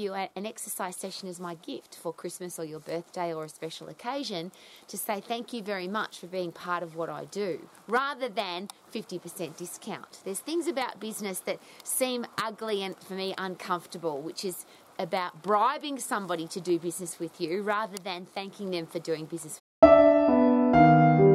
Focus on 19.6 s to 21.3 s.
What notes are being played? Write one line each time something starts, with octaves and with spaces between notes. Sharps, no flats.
D4 E5
B3
D#3 F5
G3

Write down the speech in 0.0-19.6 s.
you a, an exercise session as my gift for Christmas or your birthday or a special occasion to say thank you very much for being part of what I do rather than 50% discount. There's things about business that seem ugly and for me uncomfortable, which is about bribing somebody to do business with you rather than thanking them for doing business